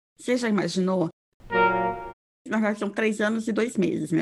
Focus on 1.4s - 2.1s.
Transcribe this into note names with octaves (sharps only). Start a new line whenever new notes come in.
A#2 F#3 A#3 A#4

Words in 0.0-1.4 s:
Você já imaginou?